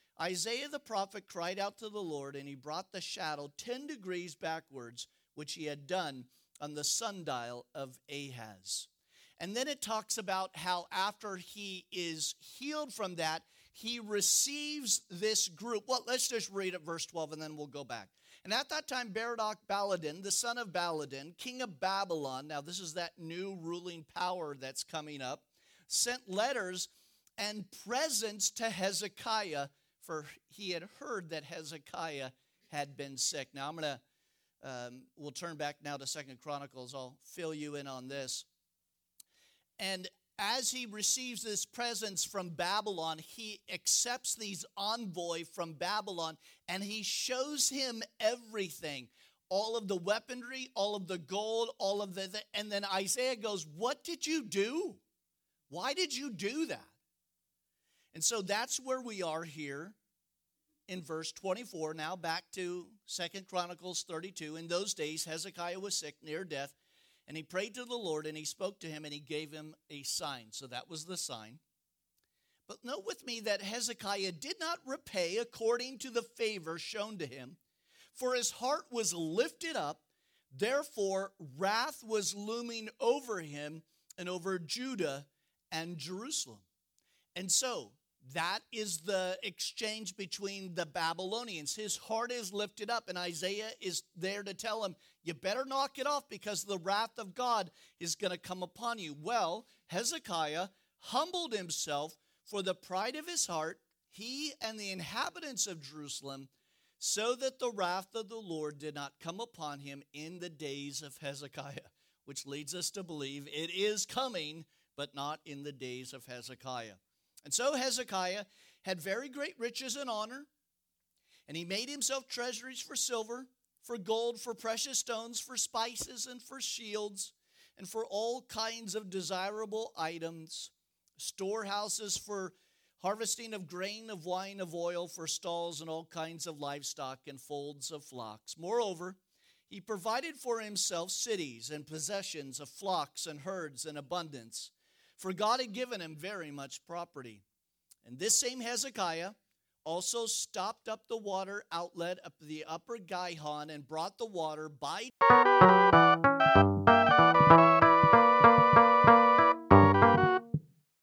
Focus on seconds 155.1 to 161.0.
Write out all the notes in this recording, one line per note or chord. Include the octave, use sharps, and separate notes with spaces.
A#4 C#5
B3
G4 B4
F#3 A#4
G4 B4
E3 D5 F#5
C#4
E5 G5
G2
A#3 E5 G5
G5
D5 F#5
E3
B4 D5
E3
C#5 E5
E4 B4 D5
A#3
A#3
A#3
A#3
E4
G2 A#4 C#5
G4 B4
A#3
F#4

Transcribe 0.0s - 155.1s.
Isaiah the prophet cried out to the Lord, and he brought the shadow 10 degrees backwards, which he had done on the sundial of Ahaz. And then it talks about how after he is healed from that, he receives this group. Well, let's just read it, verse 12, and then we'll go back. And at that time, Berodach Baladan, the son of Baladan, king of Babylon, now this is that new ruling power that's coming up, sent letters and presents to Hezekiah, for he had heard that Hezekiah had been sick. Now I'm going to, um, we'll turn back now to Second Chronicles. I'll fill you in on this. And as he receives this presents from Babylon, he accepts these envoy from Babylon and he shows him everything all of the weaponry, all of the gold, all of the, the, and then Isaiah goes, What did you do? Why did you do that? And so that's where we are here in verse 24. Now back to Second Chronicles 32. In those days, Hezekiah was sick, near death. And he prayed to the Lord and he spoke to him and he gave him a sign. So that was the sign. But note with me that Hezekiah did not repay according to the favor shown to him, for his heart was lifted up. Therefore, wrath was looming over him and over Judah and Jerusalem. And so, that is the exchange between the Babylonians. His heart is lifted up, and Isaiah is there to tell him, You better knock it off because the wrath of God is going to come upon you. Well, Hezekiah humbled himself for the pride of his heart, he and the inhabitants of Jerusalem, so that the wrath of the Lord did not come upon him in the days of Hezekiah, which leads us to believe it is coming, but not in the days of Hezekiah. And so Hezekiah had very great riches and honor, and he made himself treasuries for silver, for gold, for precious stones, for spices, and for shields, and for all kinds of desirable items, storehouses for harvesting of grain, of wine, of oil, for stalls, and all kinds of livestock, and folds of flocks. Moreover, he provided for himself cities and possessions of flocks and herds in abundance for God had given him very much property. And this same Hezekiah also stopped up the water outlet of the upper Gihon and brought the water by